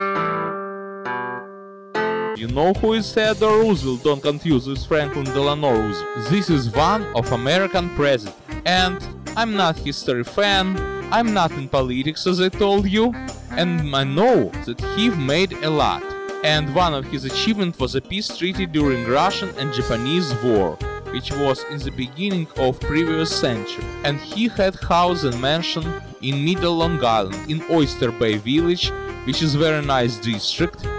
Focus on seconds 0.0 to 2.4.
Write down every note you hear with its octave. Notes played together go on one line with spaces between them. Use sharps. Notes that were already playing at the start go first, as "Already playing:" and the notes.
Already playing: G3
A2 E3
B2
C3 F3 A3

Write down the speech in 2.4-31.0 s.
You know who is Theodore Roosevelt? Don't confuse with Franklin Delano Roosevelt. This is one of American president. And I'm not history fan. I'm not in politics as I told you. And I know that he made a lot and one of his achievements was a peace treaty during Russian and Japanese war, which was in the beginning of previous century. And he had house and mansion in Middle Long Island, in Oyster Bay Village, which is very nice district.